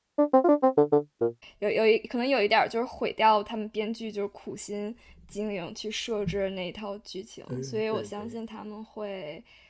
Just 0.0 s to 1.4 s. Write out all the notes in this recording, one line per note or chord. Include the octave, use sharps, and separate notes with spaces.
D4
C4
F4
D4
C4
D3
D3
A#2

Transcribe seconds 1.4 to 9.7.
有有一可能有一点就是毁掉他们编剧就是苦心经营去设置那一套剧情，嗯所以我相信他们会